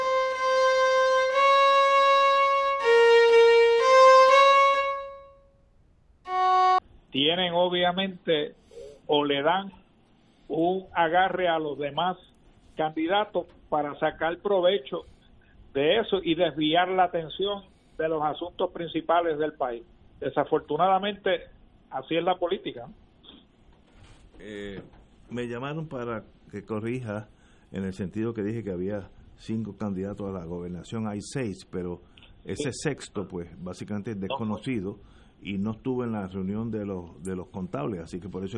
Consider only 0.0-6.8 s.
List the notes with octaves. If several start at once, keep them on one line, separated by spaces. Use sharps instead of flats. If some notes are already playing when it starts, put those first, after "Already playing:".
Already playing: C5
C5
C#5
A#4
A#4
C5
C#5
F#4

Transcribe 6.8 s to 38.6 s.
tienen obviamente o le dan un agarre a los demás candidatos para sacar provecho de eso y desviar la atención de los asuntos principales del país. Desafortunadamente, así es la política. Eh, me llamaron para que corrija en el sentido que dije que había cinco candidatos a la gobernación, hay seis, pero ese sexto, pues básicamente es desconocido y no estuvo en la reunión de los de los contables, así que por eso